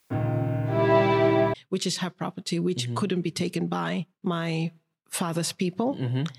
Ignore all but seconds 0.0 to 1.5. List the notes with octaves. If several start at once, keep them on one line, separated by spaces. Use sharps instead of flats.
C#2 A#2 D#3
G3 E4 G4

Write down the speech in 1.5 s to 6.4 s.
which is her property which couldn't be taken by my father's people.